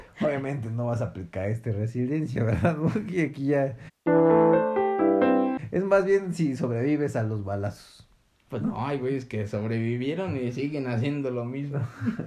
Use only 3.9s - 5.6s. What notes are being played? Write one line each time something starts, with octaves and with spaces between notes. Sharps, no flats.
E3 D4
A3
C5
G4
G2 E4
C4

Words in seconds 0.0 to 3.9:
obviamente no vas a aplicar este resiliencia, ¿verdad? Porque aquí ya